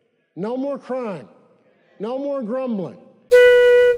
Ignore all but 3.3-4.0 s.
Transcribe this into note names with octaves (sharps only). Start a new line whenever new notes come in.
B4